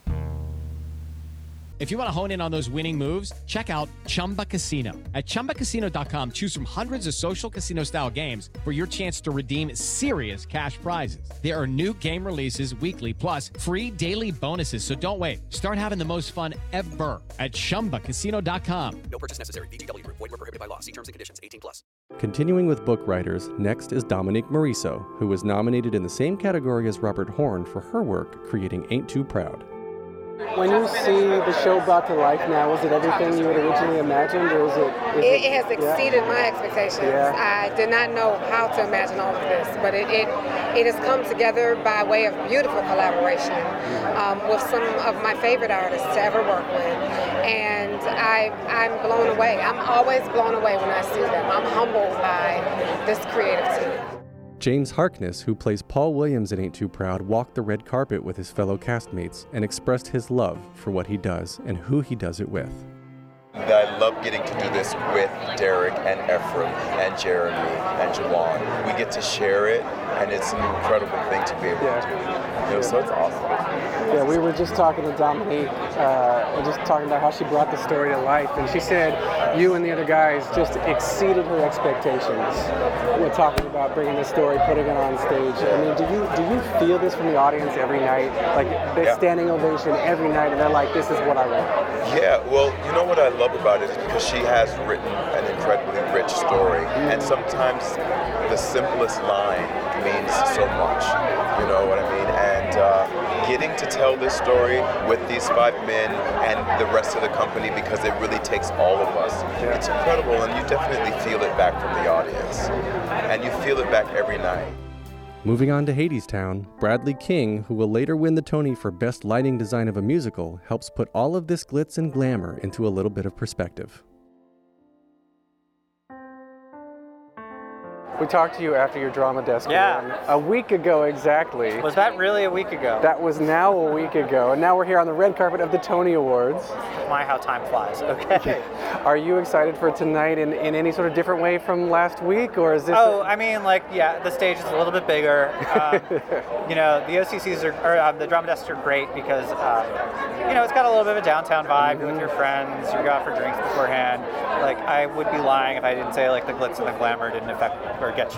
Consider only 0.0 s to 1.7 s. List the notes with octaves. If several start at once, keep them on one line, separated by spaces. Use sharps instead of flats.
D#2 B2